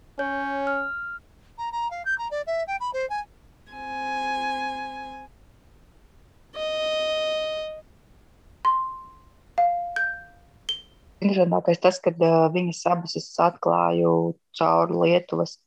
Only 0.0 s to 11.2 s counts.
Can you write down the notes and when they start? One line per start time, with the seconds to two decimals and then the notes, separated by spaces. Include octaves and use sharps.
0.19 C#4 C#5 G6
0.67 F6
1.58 A#5
1.72 A#5
1.90 F5
2.05 G6
2.18 A#5
2.31 D5
2.46 E5
2.67 G5
2.80 B5
2.93 C5
3.09 G#5
3.72 C4 G#5
6.56 D#5
8.65 C6
9.58 F5
9.96 G6
10.69 G7